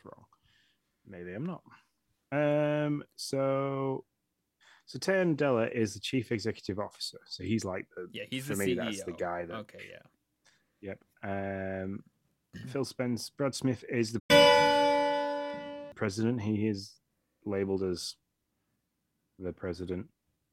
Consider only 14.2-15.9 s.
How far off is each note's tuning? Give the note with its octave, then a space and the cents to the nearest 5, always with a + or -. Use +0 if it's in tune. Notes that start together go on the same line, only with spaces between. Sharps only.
D4 -30 B4 +0